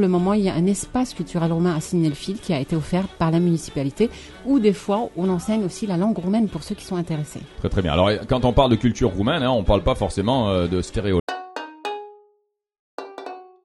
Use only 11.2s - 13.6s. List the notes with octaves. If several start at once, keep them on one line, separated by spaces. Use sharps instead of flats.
F#4
D#4
G#4
G4
G4
F#4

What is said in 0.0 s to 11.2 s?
le moment, il y a un espace culturel roumain à Signelfil qui a été offert par la municipalité, où des fois, on enseigne aussi la langue roumaine pour ceux qui sont intéressés. Très très bien. Alors quand on parle de culture roumaine, hein, on parle pas forcément euh, de Stereo